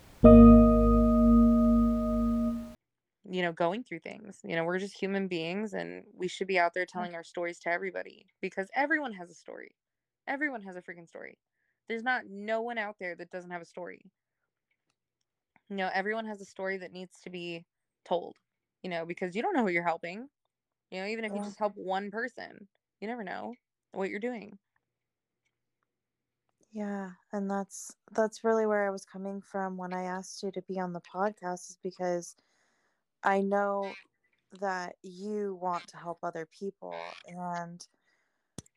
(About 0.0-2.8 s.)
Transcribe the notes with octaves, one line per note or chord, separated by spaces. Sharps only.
G#1 A#3 D#5 D#6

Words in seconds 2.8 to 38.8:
you know going through things. You know, we're just human beings and we should be out there telling our stories to everybody because everyone has a story. Everyone has a freaking story. There's not no one out there that doesn't have a story. You know, everyone has a story that needs to be told you know, because you don't know who you're helping. You know, even if you just help one person, you never know what you're doing. Yeah, and that's that's really where I was coming from when I asked you to be on the podcast is because I know that you want to help other people and